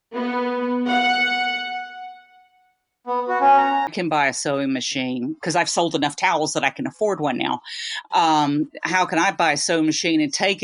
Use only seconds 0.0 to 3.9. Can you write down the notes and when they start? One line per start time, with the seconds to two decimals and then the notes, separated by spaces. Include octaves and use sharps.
0.16 B3
0.90 F#5
3.07 B3
3.28 F#4
3.41 C#4
3.58 A#5